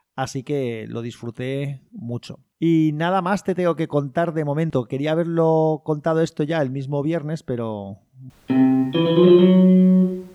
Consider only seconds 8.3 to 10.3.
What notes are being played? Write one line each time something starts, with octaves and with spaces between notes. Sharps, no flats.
C3
E3
E3
F3
F#3
F3
F#3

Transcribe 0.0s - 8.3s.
Así que lo disfruté mucho. Y nada más te tengo que contar de momento. Quería haberlo contado esto ya el mismo viernes, pero